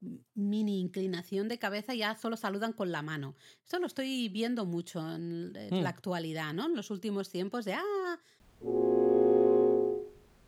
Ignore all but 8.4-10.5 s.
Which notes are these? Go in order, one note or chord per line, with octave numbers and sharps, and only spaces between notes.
A#2 C4 F4 F#4 G#4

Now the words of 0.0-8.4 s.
mini inclinación de cabeza, ya solo saludan con la mano. Esto lo estoy viendo mucho en, mm. la actualidad, ¿no? En los últimos tiempos de, ah,